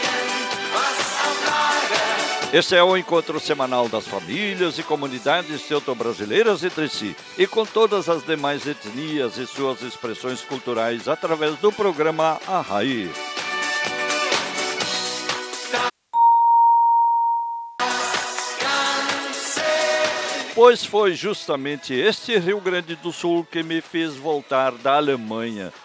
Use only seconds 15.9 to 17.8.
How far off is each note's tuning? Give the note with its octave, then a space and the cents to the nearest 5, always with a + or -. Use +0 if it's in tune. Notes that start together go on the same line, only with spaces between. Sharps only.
A#5 +0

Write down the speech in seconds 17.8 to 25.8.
Pois foi justamente este Rio Grande do Sul que me fez voltar da Alemanha,